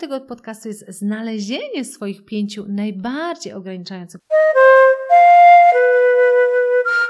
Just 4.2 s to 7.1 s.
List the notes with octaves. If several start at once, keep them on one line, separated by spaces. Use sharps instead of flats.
D#5
C5
F5
B4
F6